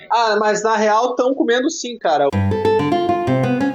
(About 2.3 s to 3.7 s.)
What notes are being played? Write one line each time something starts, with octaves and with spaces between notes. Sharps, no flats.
G2
A4
A4
D3
F4
F4
C3
B3
C#4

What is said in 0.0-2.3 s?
Ah, mas na real estão comendo sim, cara.